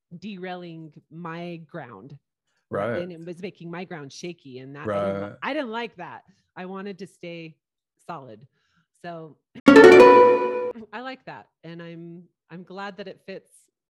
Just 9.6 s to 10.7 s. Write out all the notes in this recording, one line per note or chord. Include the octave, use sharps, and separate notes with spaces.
C#4
A4
F#4
D5
B4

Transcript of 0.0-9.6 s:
derailing my ground. Right. And it was making my ground shaky. And that right. I, didn't, I didn't like that. I wanted to stay solid. So